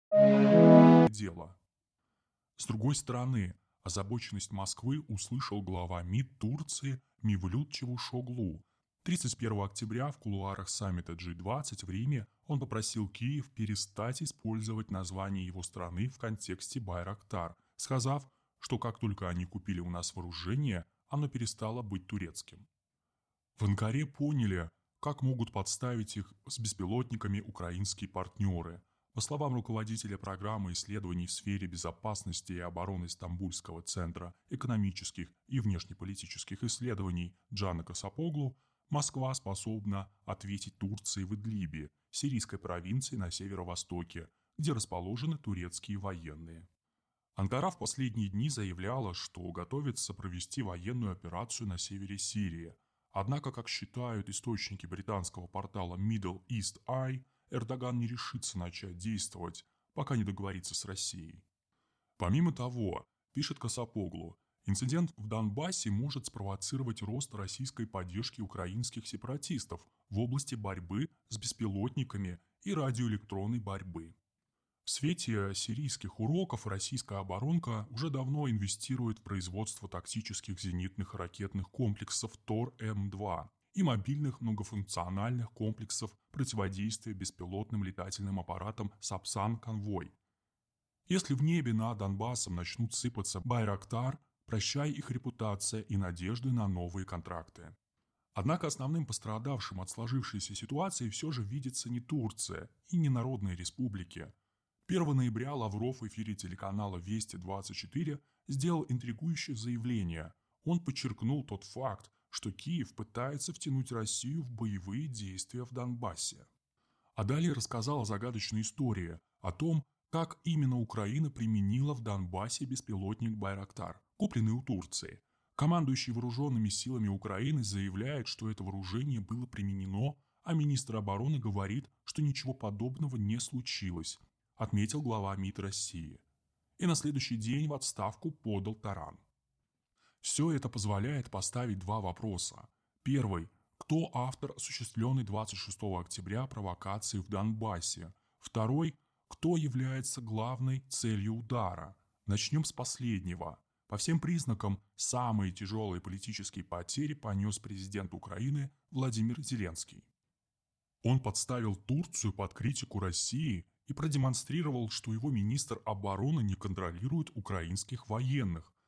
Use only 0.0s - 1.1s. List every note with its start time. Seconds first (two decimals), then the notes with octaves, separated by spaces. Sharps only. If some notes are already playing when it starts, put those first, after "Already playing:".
0.11 C#3 G#3 D#5
0.52 E3 B3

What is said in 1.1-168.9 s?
дело. С другой стороны, озабоченность Москвы услышал глава МИД Турции Мивлют Чевушоглу, 31 октября в кулуарах саммита G20 в Риме он попросил Киев перестать использовать название его страны в контексте Байрактар, сказав, что как только они купили у нас вооружение, оно перестало быть турецким. В Анкаре поняли, как могут подставить их с беспилотниками украинские партнеры. По словам руководителя программы исследований в сфере безопасности и обороны Стамбульского центра экономических и внешнеполитических исследований Джана Касапоглу, Москва способна ответить Турции в Идлибе, сирийской провинции на северо-востоке, где расположены турецкие военные. Анкара в последние дни заявляла, что готовится провести военную операцию на севере Сирии. Однако, как считают источники британского портала Middle East Eye, Эрдоган не решится начать действовать, пока не договорится с Россией. Помимо того, пишет Касапоглу, Инцидент в Донбассе может спровоцировать рост российской поддержки украинских сепаратистов в области борьбы с беспилотниками и радиоэлектронной борьбы. В свете сирийских уроков российская оборонка уже давно инвестирует в производство тактических зенитных ракетных комплексов ТОР-М2 и мобильных многофункциональных комплексов противодействия беспилотным летательным аппаратам «Сапсан-Конвой». Если в небе над Донбассом начнут сыпаться «Байрактар», прощай их репутация и надежды на новые контракты. Однако основным пострадавшим от сложившейся ситуации все же видится не Турция и не народные республики. 1 ноября Лавров в эфире телеканала «Вести-24» сделал интригующее заявление. Он подчеркнул тот факт, что Киев пытается втянуть Россию в боевые действия в Донбассе. А далее рассказал о загадочной истории, о том, как именно Украина применила в Донбассе беспилотник «Байрактар», купленный у Турции. Командующий вооруженными силами Украины заявляет, что это вооружение было применено, а министр обороны говорит, что ничего подобного не случилось, отметил глава МИД России. И на следующий день в отставку подал Таран. Все это позволяет поставить два вопроса. Первый– кто автор осуществленной 26 октября провокации в Донбассе? Второй– кто является главной целью удара? Начнем с последнего. По всем признакам, самые тяжелые политические потери понес президент Украины Владимир Зеленский. Он подставил Турцию под критику России и продемонстрировал, что его министр обороны не контролирует украинских военных.